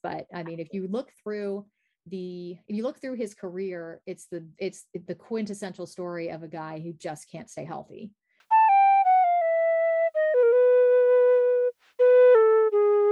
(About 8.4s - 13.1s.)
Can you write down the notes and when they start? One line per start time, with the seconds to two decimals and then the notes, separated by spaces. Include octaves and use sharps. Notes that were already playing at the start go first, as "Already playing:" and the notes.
8.51 A5
8.69 G5
9.05 F#5
9.24 F5
9.41 E5
10.15 D#5
10.34 B4
10.43 A#4
10.52 B4
11.99 B4
12.35 A4
12.72 G#4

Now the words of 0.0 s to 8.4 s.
But I mean, if you look through the, if you look through his career, it's the, it's the quintessential story of a guy who just can't stay healthy.